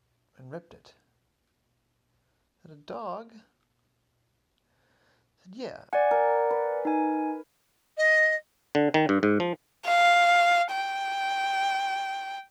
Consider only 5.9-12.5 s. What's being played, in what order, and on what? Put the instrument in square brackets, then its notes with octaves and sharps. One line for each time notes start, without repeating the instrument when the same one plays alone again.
[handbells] D5 F#5 [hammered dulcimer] G#5
[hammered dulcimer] A#4
B4
[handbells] D#4 G#5
[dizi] D#5
[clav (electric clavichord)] D3
D#3
G2
G#2
F3
[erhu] F5
G5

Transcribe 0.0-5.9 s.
and ripped it. Is a dog? Said, Yeah.